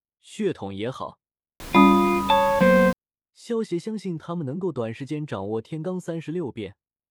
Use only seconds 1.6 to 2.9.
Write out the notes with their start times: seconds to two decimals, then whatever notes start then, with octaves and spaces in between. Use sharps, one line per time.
1.74 G3 C#4 F4 B5 D#6
2.30 C#5 A5
2.61 F#3 A#3 B3 C5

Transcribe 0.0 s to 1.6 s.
血统也好，